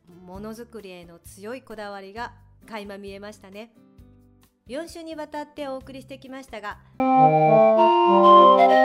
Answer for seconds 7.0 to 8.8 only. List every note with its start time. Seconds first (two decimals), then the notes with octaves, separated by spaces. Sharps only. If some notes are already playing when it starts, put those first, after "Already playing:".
Already playing: C4 G5
7.17 D#3
7.47 A3
7.77 F4 A#5
8.08 G3
8.23 C6
8.38 C4
8.57 F5
8.69 D#5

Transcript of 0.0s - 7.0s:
ものづくりへの強いこだわりが垣間見えましたね。4週にわたってお送りしてきましたが